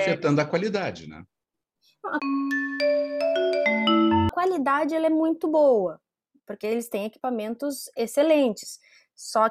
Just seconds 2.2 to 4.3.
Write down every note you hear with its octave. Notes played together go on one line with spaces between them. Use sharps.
C#4
A6
D5
E5
F#4
D5
A3
E4
F#2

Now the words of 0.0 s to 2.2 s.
afetando a qualidade, né? A